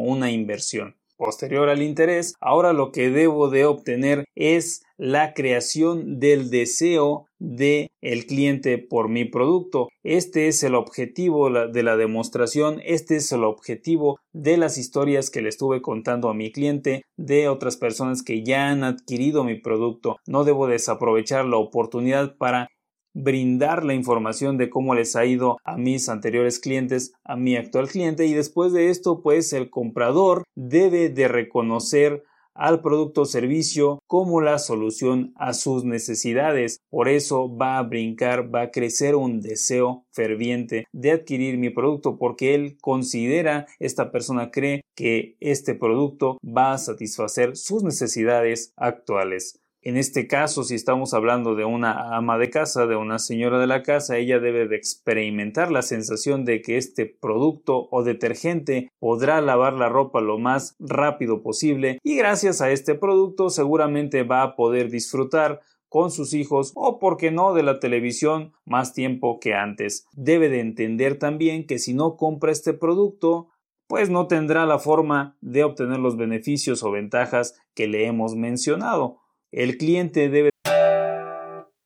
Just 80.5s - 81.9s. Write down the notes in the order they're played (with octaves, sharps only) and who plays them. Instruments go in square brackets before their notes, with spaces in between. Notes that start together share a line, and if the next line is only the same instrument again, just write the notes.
[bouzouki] E3 G4 D5 F#5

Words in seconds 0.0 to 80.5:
una inversión. Posterior al interés, ahora lo que debo de obtener es la creación del deseo de el cliente por mi producto. Este es el objetivo de la demostración, este es el objetivo de las historias que le estuve contando a mi cliente de otras personas que ya han adquirido mi producto. No debo desaprovechar la oportunidad para brindar la información de cómo les ha ido a mis anteriores clientes, a mi actual cliente y después de esto pues el comprador debe de reconocer al producto o servicio como la solución a sus necesidades. Por eso va a brincar, va a crecer un deseo ferviente de adquirir mi producto porque él considera, esta persona cree que este producto va a satisfacer sus necesidades actuales. En este caso, si estamos hablando de una ama de casa, de una señora de la casa, ella debe de experimentar la sensación de que este producto o detergente podrá lavar la ropa lo más rápido posible y gracias a este producto seguramente va a poder disfrutar con sus hijos o, por qué no, de la televisión más tiempo que antes. Debe de entender también que si no compra este producto, pues no tendrá la forma de obtener los beneficios o ventajas que le hemos mencionado. El cliente debe